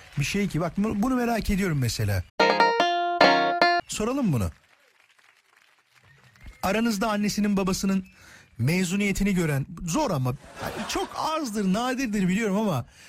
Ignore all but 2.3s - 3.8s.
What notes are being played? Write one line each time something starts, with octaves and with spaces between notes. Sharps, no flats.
F3 G#3 D#4 A#4
G#4
A#4
F4
D#3 F#3 C#4 F4
F4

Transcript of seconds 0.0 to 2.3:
bir şey ki. Bak bunu merak ediyorum mesela.